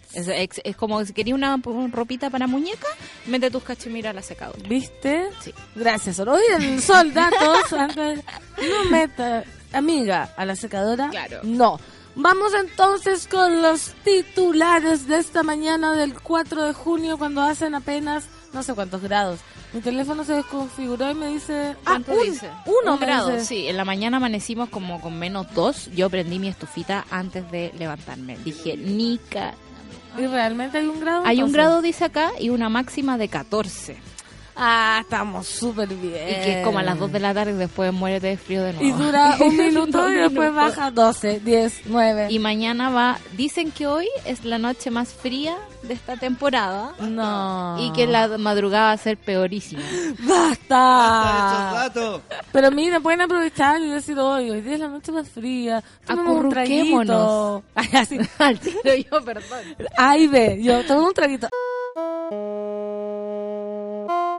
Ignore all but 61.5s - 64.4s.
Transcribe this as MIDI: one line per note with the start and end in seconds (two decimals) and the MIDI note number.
61.52 61.87 71
61.96 62.29 64
62.31 64.07 56
64.08 64.36 65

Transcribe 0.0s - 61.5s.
Es, es- es como si querías una, una ropita para muñeca, mete tus cachemiras a la secadora. ¿Viste? Sí. Gracias, Sol. Oye, sol, datos, antes, no meta, amiga, a la secadora. Claro. No. Vamos entonces con los titulares de esta mañana del 4 de junio, cuando hacen apenas no sé cuántos grados. Mi teléfono se desconfiguró y me dice... Ah, ¿Cuánto un- dice? Uno Un grado, dice. sí. En la mañana amanecimos como con menos dos. Yo prendí mi estufita antes de levantarme. Dije, Nica. ¿Y realmente hay un grado? Hay un entonces? grado, dice acá, y una máxima de 14. Ah, estamos súper bien. Y que es como a las 2 de la tarde y después muérete de frío de nuevo. Y dura un minuto y después baja 12, 10, 9. Y mañana va, dicen que hoy es la noche más fría de esta temporada No. y que la madrugada va a ser peorísima. ¡Basta! ¡Estos datos! Pero mira, pueden aprovechar y decir, hoy, hoy día es la noche más fría. Tomemos un traguito. Acurruquémonos. Ay, así. Al tiro yo, perdón. Ay, ve, yo tomo un traguito.